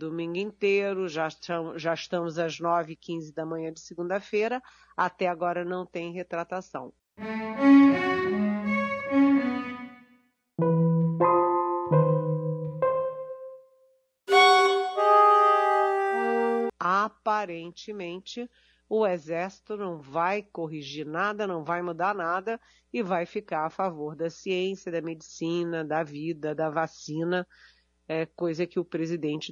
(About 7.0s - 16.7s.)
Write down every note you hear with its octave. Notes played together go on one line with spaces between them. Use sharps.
A3
C#4
F#4
G#3
C#5
C#4
B3
E3 B4
F4 C5 A5 B5 C6 D#6
D#3 B4 C5
C5
G4 F#5 C#6
G4 G#4 D#5
A#3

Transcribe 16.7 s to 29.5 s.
Aparentemente, o Exército não vai corrigir nada, não vai mudar nada e vai ficar a favor da ciência, da medicina, da vida, da vacina, é coisa que o presidente